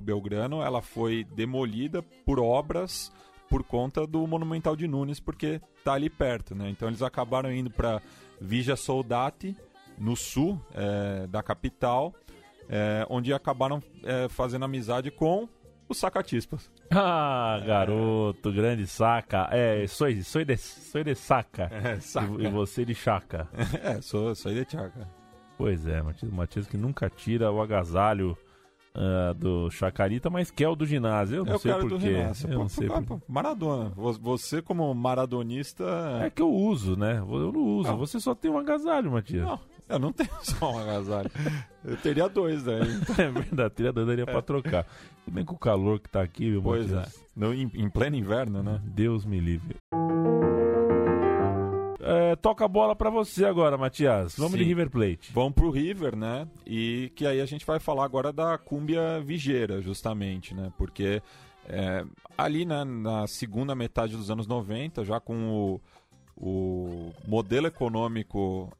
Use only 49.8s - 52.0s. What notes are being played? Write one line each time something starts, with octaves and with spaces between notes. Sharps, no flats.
E3
E3
A#3
F2
A#3
A#3
F2
F2
G4
G2
G4
G4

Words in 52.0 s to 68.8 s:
É, toca a bola para você agora, Matias. Vamos Sim. de River Plate. Vamos pro River, né? E que aí a gente vai falar agora da cúmbia vigeira, justamente, né? Porque é, ali, né, na segunda metade dos anos 90, já com o o modelo econômico